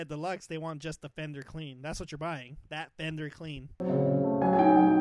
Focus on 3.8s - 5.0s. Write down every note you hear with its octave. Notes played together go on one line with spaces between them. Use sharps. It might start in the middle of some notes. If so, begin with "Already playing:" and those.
Already playing: F#3 C4
C#3
C#3
A3
F#3 G#5
G#5
D#4 G5
F#3 G5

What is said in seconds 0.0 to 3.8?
a deluxe, they want just the fender clean. That's what you're buying. That fender clean.